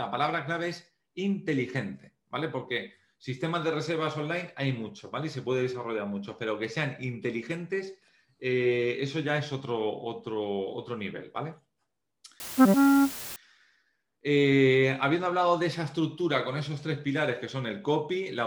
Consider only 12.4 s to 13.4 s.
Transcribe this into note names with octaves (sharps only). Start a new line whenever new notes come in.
C4
G3
C#4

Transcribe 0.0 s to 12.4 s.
La palabra clave es inteligente, ¿vale? Porque Sistemas de reservas online hay muchos, ¿vale? Y se puede desarrollar muchos, pero que sean inteligentes, eh, eso ya es otro, otro, otro nivel, ¿vale?